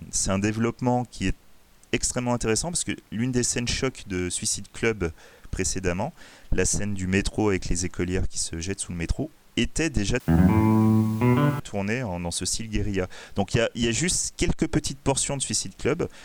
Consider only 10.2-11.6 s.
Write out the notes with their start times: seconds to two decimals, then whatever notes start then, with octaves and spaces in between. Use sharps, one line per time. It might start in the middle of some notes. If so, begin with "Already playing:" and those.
10.28 E2
10.38 F#2
10.49 A2
11.21 B2
11.37 D3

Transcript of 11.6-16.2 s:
tourné dans ce style guérilla. Donc il y a, juste quelques petites portions de Suicide Club,